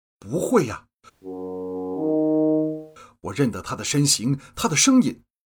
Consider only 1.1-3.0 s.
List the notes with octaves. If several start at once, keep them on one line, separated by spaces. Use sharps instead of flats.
F#2
D#3